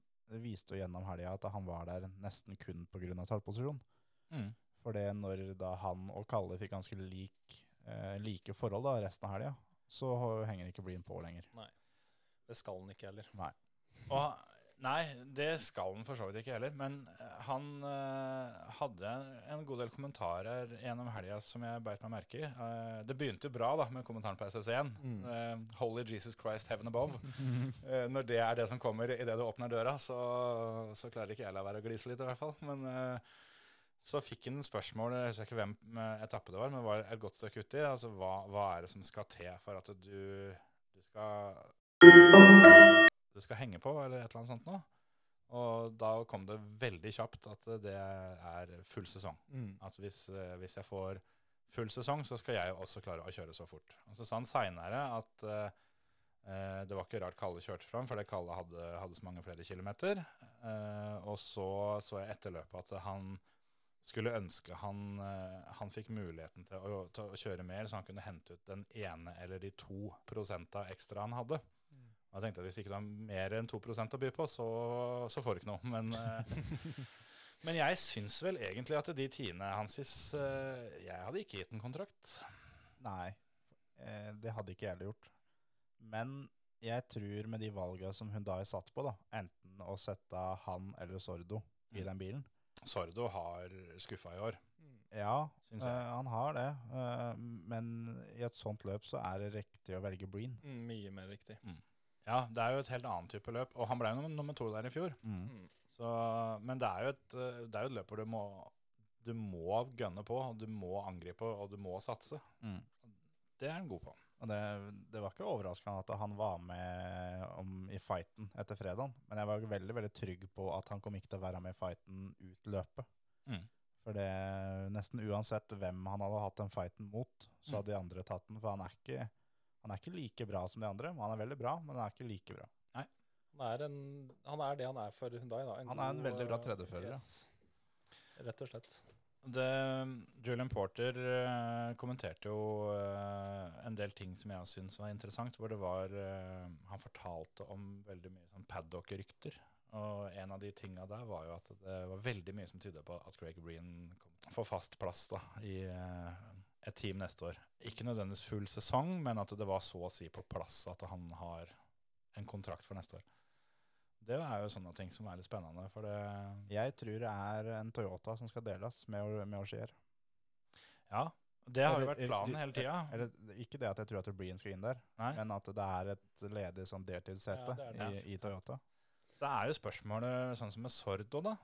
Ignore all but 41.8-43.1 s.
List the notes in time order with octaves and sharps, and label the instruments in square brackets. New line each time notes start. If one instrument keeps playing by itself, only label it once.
[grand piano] F3 [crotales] F6 A#6
[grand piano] G3 [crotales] D6
[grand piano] E4 [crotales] F6 A#6